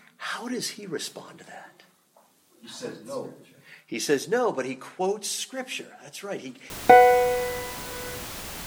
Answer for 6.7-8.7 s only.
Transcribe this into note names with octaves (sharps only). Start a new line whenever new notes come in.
B4 F#5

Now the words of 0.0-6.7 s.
how does he respond to that? He says no. He says no, but he quotes Scripture. That's right. He,